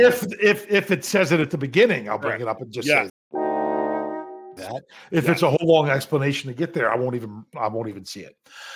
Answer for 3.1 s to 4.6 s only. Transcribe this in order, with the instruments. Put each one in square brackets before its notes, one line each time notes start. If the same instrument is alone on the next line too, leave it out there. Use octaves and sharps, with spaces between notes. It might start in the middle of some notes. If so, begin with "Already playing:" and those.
[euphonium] D2 [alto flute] D#4 [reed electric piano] F#4 G5